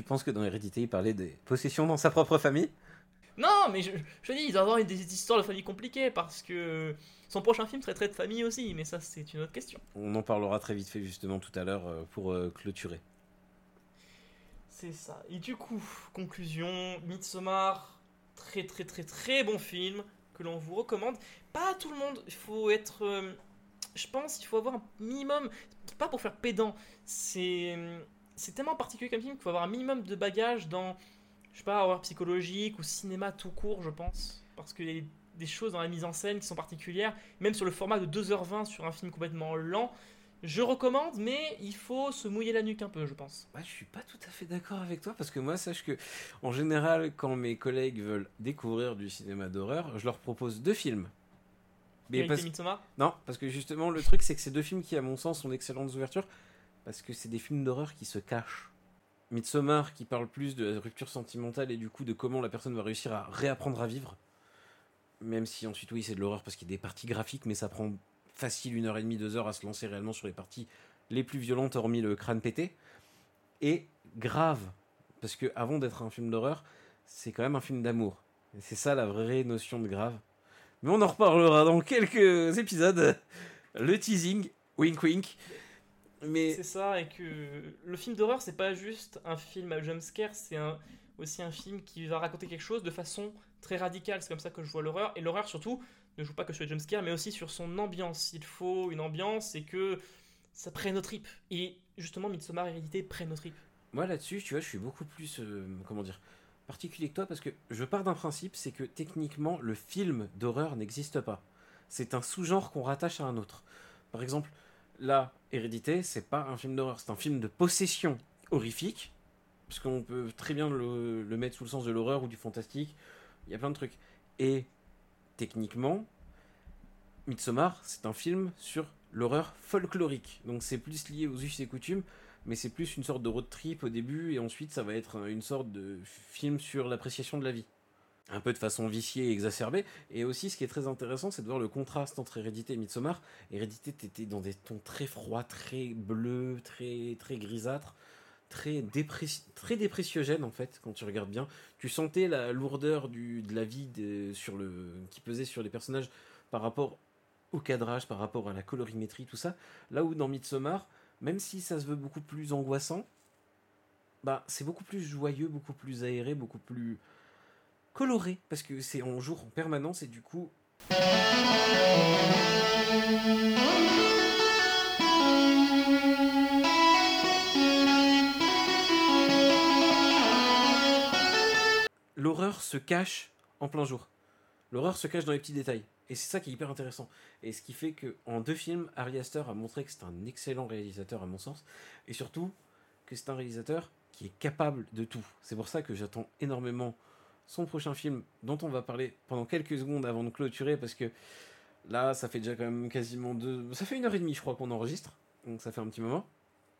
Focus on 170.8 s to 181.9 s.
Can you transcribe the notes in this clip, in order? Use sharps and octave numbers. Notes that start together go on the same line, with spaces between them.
F#3
F#3
A3
B3
B3
A3
F#3
E3
F#3
F#3
A3
B3
F#4
E4
F#4
A4
F#4
A4
F#4
E4
C#4
E4
F#4
F#4
C#4
C#4
E4
F#4
F#4
E4
C#4
C#4
E4
C#4
E4
C#4
E4
A3
B3
C#4
F#4
A4
A4